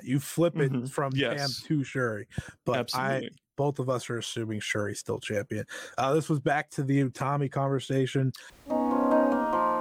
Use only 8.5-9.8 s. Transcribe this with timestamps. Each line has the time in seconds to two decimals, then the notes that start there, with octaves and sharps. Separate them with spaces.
8.69 B3 C#4 D#4
8.91 F3
9.11 D#4
9.32 A#3
9.53 F3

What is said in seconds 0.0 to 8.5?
You flip it mm-hmm. from yes. Tam to Syuri. But Absolutely. I both of us are assuming Syuri's still champion. Uh, this was back to the Utami conversation,